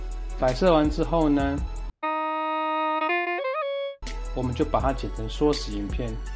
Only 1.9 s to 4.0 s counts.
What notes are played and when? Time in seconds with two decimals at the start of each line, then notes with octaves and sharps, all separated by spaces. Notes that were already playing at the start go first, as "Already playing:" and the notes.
2.03 D#4
3.01 D#4
3.09 F4
3.27 F4
3.39 C#5
3.44 C5
3.55 D#5
3.62 C#5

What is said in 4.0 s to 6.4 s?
我们就把它剪成缩时影片，